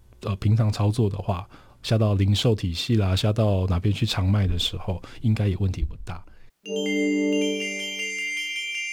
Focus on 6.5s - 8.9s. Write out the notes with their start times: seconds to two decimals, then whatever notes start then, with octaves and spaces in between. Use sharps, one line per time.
6.66 G3 D4 A4 F7
6.76 G7
6.86 C7 F7
7.33 F7
7.41 D7 G7
7.60 C7 F7
7.79 D7 G7
7.99 C7 F7
8.19 C7 F7
8.37 D7 G7
8.56 D7 G7
8.75 C7 F7